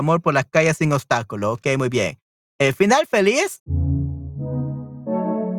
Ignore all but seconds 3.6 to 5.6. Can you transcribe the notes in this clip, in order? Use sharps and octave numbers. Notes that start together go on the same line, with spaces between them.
E2 C#3 E3
C#3 G#3 B3 D#4
F#3 A3 D#4 A4 C#5